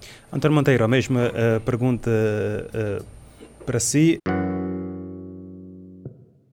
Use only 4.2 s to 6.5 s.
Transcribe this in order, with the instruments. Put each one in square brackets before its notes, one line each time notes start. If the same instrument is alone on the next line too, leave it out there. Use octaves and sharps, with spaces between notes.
[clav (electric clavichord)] F#2 E3 F#5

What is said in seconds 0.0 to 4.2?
António Monteiro, a mesma uh, pergunta uh, para si.